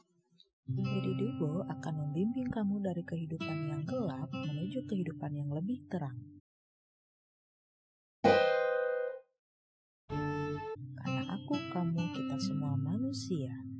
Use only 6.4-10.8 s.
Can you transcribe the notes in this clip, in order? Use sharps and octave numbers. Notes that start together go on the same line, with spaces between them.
B4 C5 D#5 G5
F#1 D3 A4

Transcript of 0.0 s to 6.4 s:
Lady Debo akan membimbing kamu dari kehidupan yang gelap menuju kehidupan yang lebih terang.